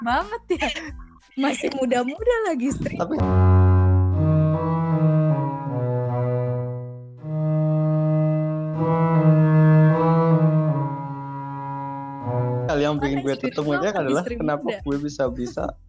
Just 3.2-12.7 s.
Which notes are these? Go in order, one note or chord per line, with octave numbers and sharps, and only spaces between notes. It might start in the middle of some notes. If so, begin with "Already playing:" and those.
Already playing: F#2
D#3
E3
D#3
C#3
B2
B2
D#3
E3
D#3
E3
D#3
C#3
B2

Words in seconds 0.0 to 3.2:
banget ya. Masih muda-muda lagi istri. Tapi